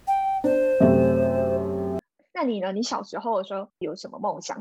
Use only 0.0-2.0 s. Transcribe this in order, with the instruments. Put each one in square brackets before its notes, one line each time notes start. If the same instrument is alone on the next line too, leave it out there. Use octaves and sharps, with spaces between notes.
[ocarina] G5
[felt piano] D4 [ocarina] C5
[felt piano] F#2 C3 A3